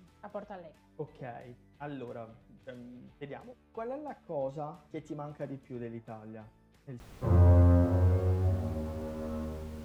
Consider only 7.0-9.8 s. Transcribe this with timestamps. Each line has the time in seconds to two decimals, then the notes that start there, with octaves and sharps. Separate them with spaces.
7.24 F2
7.87 F#2
8.49 D#2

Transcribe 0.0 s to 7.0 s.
a Porto Alegre. Ok, allora, ehm, vediamo, qual è la cosa che ti manca di più dell'Italia? Nel